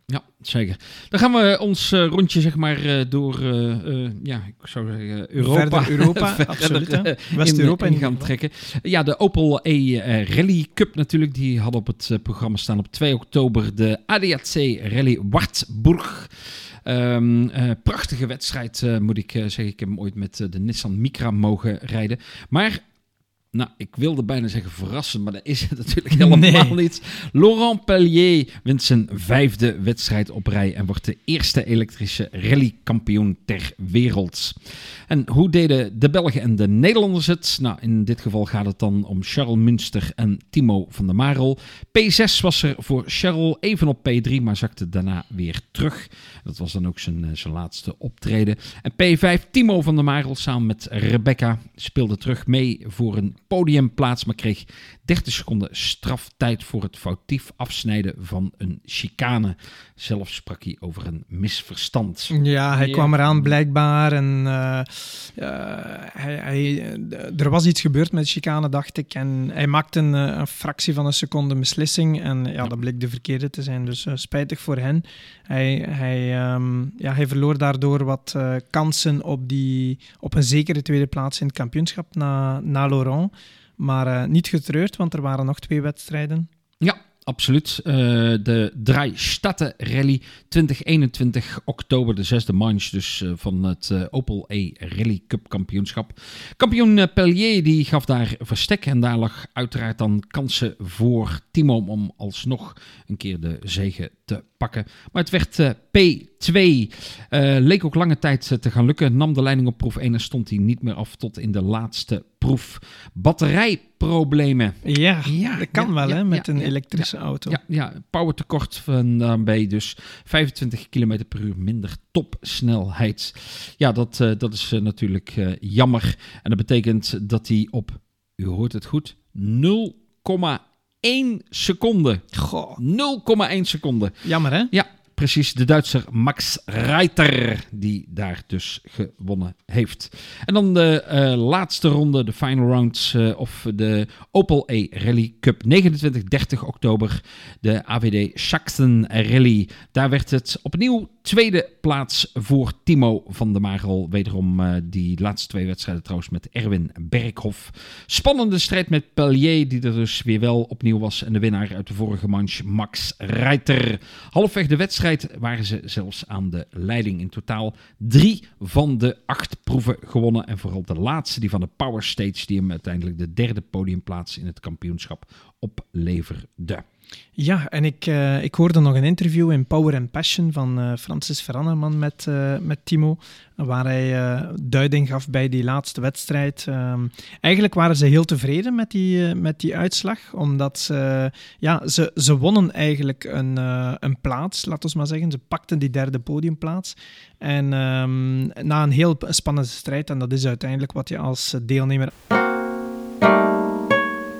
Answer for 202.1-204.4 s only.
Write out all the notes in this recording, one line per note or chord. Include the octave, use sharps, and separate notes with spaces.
A#3 C4 F#4
G3 A3 A#3 D#4
C#5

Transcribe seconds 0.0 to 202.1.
Ja, zeker. Dan gaan we ons rondje zeg maar door, ja, ik zou zeggen Europa. Verder Europa, absoluut. West-Europa in, in gaan trekken. Ja, de Opel E Rally Cup natuurlijk, die had op het programma staan op 2 oktober de ADAC Rally Wartburg. Um, prachtige wedstrijd, uh, moet ik uh, zeggen. Ik heb hem ooit met de Nissan Micra mogen rijden. Maar nou, ik wilde bijna zeggen verrassen, maar dat is het natuurlijk helemaal Nee. niet. Laurent Pellier wint zijn vijfde wedstrijd op rij en wordt de eerste elektrische rallykampioen ter wereld. En hoe deden de Belgen en de Nederlanders het? Nou, in dit geval gaat het dan om Charles Münster en Timo van der Marel. P6 was er voor Charles, even op P3, maar zakte daarna weer terug. Dat was dan ook zijn, eh, zijn laatste optreden. En P5, Timo van der Marel samen met Rebecca speelde terug mee voor een podiumplaats, maar kreeg 30 seconden straftijd voor het foutief afsnijden van een chicane. Zelf sprak hij over een misverstand. Ja, hij Ja. kwam eraan blijkbaar en eh, eh, hij, hij, eh, er was iets gebeurd met de chicane, dacht ik. En hij maakte een, een fractie van een seconde beslissing en ja, dat bleek de verkeerde te zijn. Dus spijtig voor hen. Hij, hij, ehm, ja, hij verloor daardoor wat eh, kansen op, die, op een zekere tweede plaats in het kampioenschap na, na Laurent. Maar eh, niet getreurd, want er waren nog twee wedstrijden. Ja, absoluut. Eh, de Drei Statten Rally 2021 oktober, de zesde manche dus eh, van het Opel E Rally Cup kampioenschap. Kampioen Pellier die gaf daar verstek en daar lag uiteraard dan kansen voor Timo om alsnog een keer de zegen te pakken. Maar het werd eh, P2. Eh, leek ook lange tijd eh, te gaan lukken. Nam de leiding op proef 1 en stond hij niet meer af tot in de laatste proef. Batterijproblemen. Ja, Ja, dat kan ja, wel ja, hè, met een elektrische auto. Ja, ja powertekort van daarbij dus 25 km per uur minder topsnelheid. Ja, dat, dat is natuurlijk jammer. En dat betekent dat hij op, u hoort het goed, 0,1 seconde. Goh, 0,1 seconde. jammer hè? Ja, precies. De Duitser Max Reiter, die daar dus gewonnen heeft. En dan de eh, laatste ronde, de final rounds eh, of de Opel E Rally Cup. 29, 30 oktober, de AWD Schachten Rally. Daar werd het opnieuw tweede plaats voor Timo van der Marel. Wederom eh, die laatste twee wedstrijden trouwens met Erwin Berghoff. Spannende strijd met Pellier, die er dus weer wel opnieuw was. En de winnaar uit de vorige manche, Max Reiter. Halfweg de wedstrijd waren ze zelfs aan de leiding. In totaal drie van de acht proeven gewonnen. En vooral de laatste, die van de Power Stage, die hem uiteindelijk de derde podiumplaats in het kampioenschap opleverde. Ja, en ik, eh, ik hoorde nog een interview in Power and Passion van eh, Francis Veranneman met, eh, met Timo, waar hij duiding gaf bij die laatste wedstrijd. Ehm, eigenlijk waren ze heel tevreden met die, met die uitslag, omdat ze, ja, ze, ze wonnen eigenlijk een, een plaats, laten we maar zeggen. Ze pakten die derde podiumplaats. En ehm, na een heel spannende strijd, en dat is uiteindelijk wat je als deelnemer